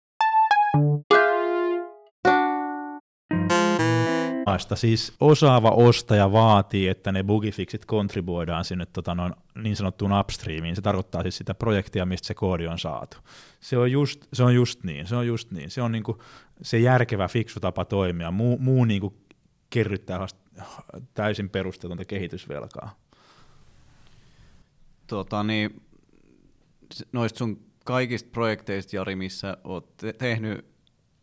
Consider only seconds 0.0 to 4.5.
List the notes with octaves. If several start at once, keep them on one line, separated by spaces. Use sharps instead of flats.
A5
G#5
D3
F4 G#4 E5 D6 F#6 G6
D4 F#4
G2 F3 D#4
F3 G#3
A#2 E3
C4 E4